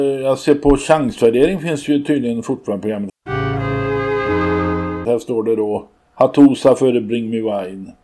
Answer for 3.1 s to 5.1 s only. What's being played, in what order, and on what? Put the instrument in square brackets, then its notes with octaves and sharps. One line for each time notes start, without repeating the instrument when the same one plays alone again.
[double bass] A1 C#3 [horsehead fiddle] G4 F#5
[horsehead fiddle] G#4 C5
[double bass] F2 D#4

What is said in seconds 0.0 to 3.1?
jag ser på chansvärdering finns ju tydligen fortfarande programmet.